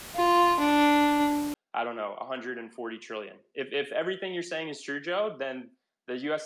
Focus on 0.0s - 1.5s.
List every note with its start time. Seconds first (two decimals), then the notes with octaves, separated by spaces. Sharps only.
0.15 F4
0.59 D4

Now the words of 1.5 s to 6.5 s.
I don't know, 140 trillion. If, if everything you're saying is true, Joe, then the U.S.